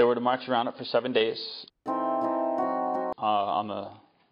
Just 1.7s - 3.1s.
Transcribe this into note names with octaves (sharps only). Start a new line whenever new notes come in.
E3 C4 D#4 A4
E3 C4 D#4 A4
F#3 C4 F#4
F#3 C4 F#4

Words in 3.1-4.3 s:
Uh, on the